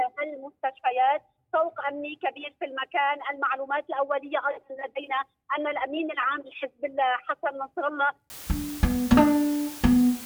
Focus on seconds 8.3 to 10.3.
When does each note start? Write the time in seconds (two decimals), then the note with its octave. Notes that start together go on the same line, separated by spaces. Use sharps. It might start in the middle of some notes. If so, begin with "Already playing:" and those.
8.50 D4
8.83 B3
9.11 B3
9.17 D4
9.84 B3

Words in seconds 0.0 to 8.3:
المستشفيات. سوق أمني كبير في المكان، المعلومات الأولية أيضا لدينا أن الأمين العام لحزب الله حسن نصر الله